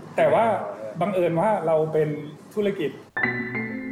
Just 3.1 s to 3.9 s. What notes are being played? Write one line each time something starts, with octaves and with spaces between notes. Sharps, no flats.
A6
B2 B6
B2
A3 C7
C4